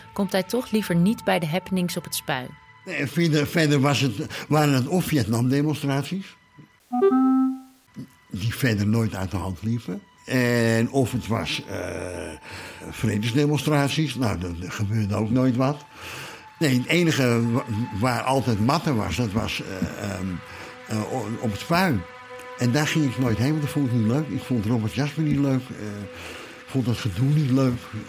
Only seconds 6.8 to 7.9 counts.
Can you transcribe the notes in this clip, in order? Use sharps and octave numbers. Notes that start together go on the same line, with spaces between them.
B3
G4
C4